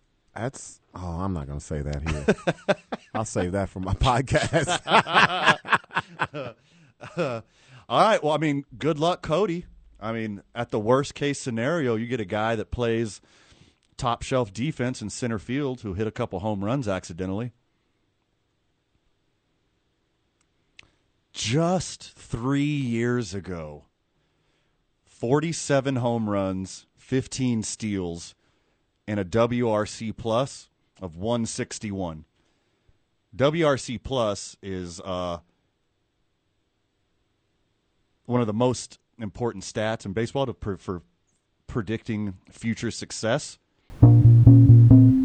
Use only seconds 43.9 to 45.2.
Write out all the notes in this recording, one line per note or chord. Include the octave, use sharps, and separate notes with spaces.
A#2 D4
A#2
A#2 C#4
A#2
A#2 C4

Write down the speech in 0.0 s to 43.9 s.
That's oh, I'm not going to say that here. I'll save that for my podcast. All right, well, I mean, good luck, Cody. I mean, at the worst case scenario, you get a guy that plays top shelf defense in center field who hit a couple home runs accidentally. Just three years ago, 47 home runs, 15 steals, and a WRC plus of 161. WRC plus is uh, one of the most important stats in baseball to pre- for predicting future success.